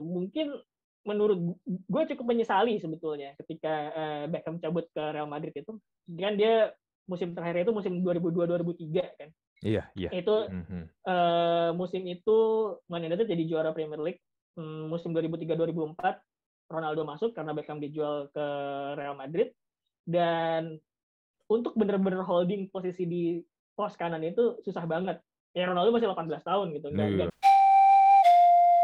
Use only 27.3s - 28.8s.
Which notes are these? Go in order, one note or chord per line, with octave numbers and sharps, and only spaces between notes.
G5
F5